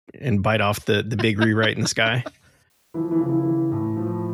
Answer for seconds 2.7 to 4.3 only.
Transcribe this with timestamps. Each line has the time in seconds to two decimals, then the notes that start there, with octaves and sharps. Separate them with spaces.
2.94 E3 F3 E4
3.11 E3 E4
3.20 C#3
3.29 E3 E4
3.45 E3
3.72 A2
3.97 F3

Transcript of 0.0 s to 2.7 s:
and bite off the the big rewrite in the sky?